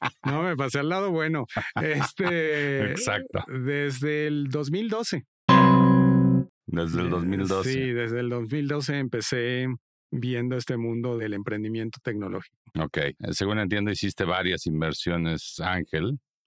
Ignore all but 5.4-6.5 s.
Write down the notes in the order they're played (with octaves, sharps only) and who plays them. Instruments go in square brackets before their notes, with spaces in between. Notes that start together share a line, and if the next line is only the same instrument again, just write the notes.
[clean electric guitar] C2 F#3 C4 B4 C#5 C6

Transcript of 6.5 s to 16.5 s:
Desde el 2012. Sí, desde el 2012 empecé viendo este mundo del emprendimiento tecnológico. Ok, según entiendo, hiciste varias inversiones ángel.